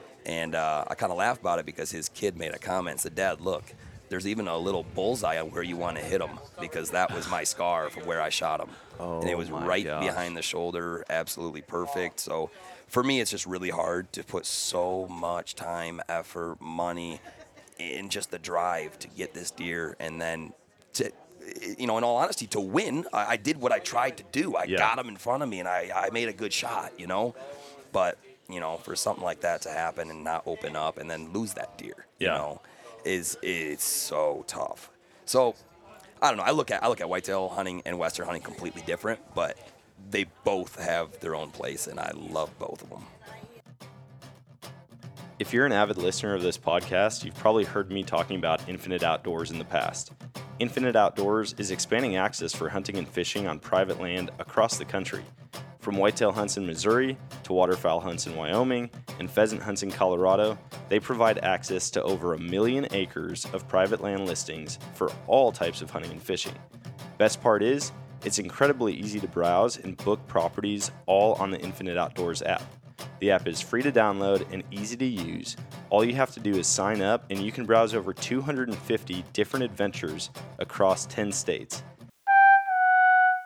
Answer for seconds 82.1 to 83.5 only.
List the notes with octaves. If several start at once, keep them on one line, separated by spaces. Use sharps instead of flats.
G5
F#5